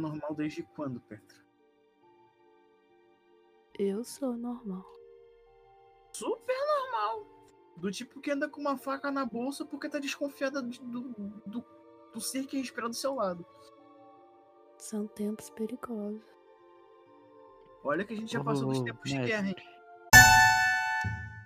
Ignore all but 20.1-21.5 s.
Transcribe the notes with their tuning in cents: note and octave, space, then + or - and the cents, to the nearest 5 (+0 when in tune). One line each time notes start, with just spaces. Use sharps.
F#5 +15 A5 +0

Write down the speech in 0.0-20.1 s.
normal desde quando, Petra? Eu sou normal. Super normal. Do tipo que anda com uma faca na bolsa porque tá desconfiada do, do, do, do ser que respira do seu lado. São tempos perigosos. Olha que a gente já passou dos Ô, tempos de mestre. guerra,